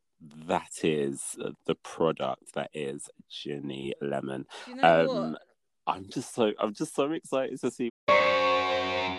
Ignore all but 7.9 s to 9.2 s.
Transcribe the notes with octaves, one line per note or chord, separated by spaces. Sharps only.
F#2 C5 D5 A#5 C#6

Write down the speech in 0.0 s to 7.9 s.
That is the product that is Ginny Lemon. You know Um, what? I'm just so I'm just so excited to see